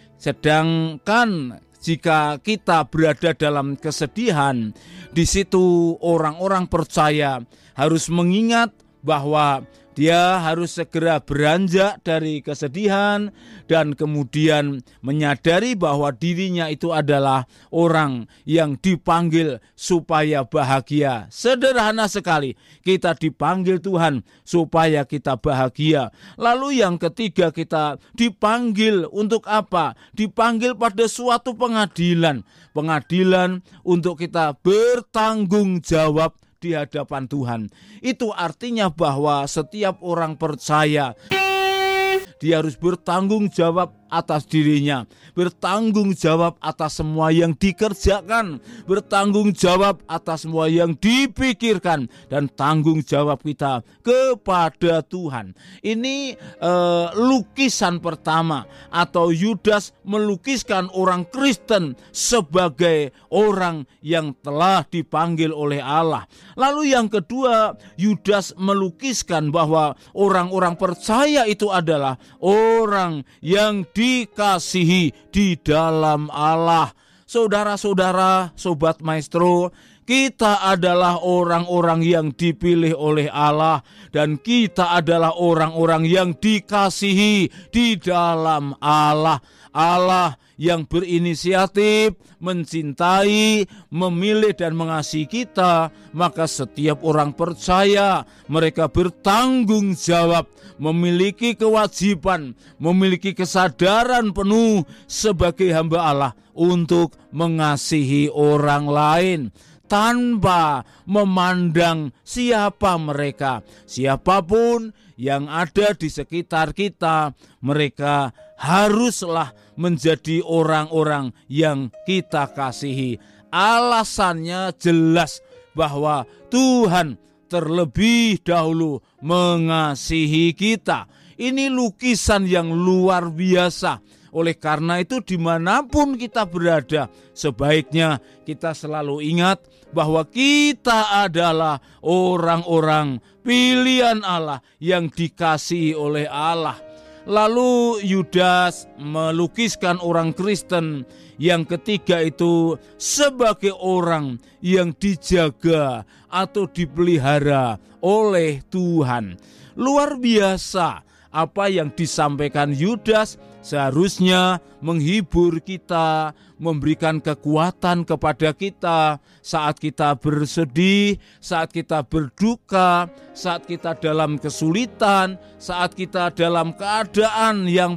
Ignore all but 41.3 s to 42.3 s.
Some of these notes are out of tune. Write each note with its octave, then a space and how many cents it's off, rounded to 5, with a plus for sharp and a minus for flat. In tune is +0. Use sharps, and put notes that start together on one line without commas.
G4 -35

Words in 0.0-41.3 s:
sedangkan jika kita berada dalam kesedihan, di situ orang-orang percaya harus mengingat bahwa dia harus segera beranjak dari kesedihan dan kemudian menyadari bahwa dirinya itu adalah orang yang dipanggil supaya bahagia. Sederhana sekali, kita dipanggil Tuhan supaya kita bahagia. Lalu yang ketiga kita dipanggil untuk apa? Dipanggil pada suatu pengadilan. Pengadilan untuk kita bertanggung jawab di hadapan Tuhan. Itu artinya bahwa setiap orang percaya